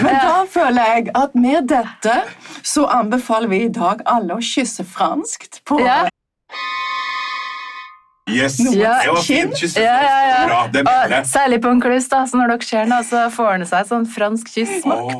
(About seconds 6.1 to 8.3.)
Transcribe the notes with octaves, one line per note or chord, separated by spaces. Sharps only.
C6 C#6 D#6 A6 B6 C#7